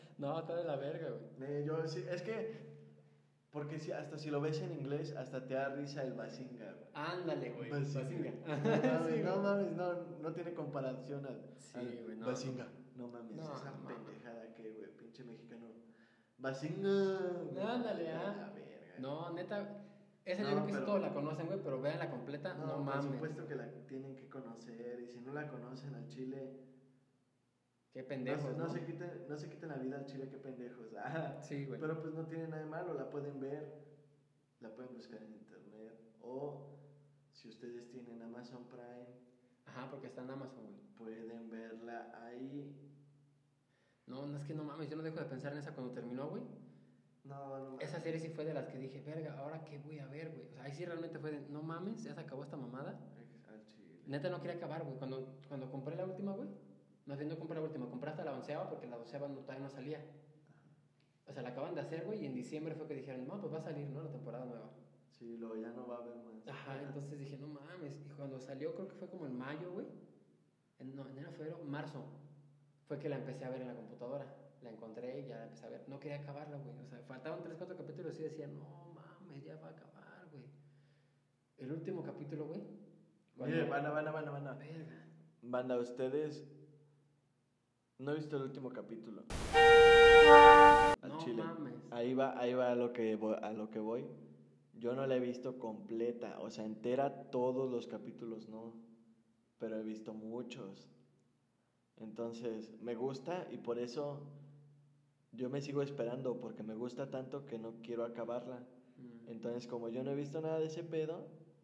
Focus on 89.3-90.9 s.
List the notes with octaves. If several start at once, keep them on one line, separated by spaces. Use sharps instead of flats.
A#4 G5
D4